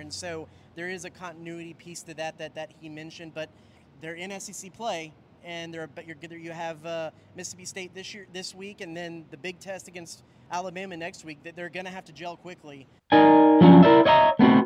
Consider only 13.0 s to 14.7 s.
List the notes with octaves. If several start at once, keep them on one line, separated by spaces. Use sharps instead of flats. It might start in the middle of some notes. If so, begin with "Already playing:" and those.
D#4 A#4 D5 G#5
F3 F#3 A3 C#4 D4
E4 A#4 C5 D5 E5
C#5 D#5 E5 F#5 A#5
A3 B3 C4 F#4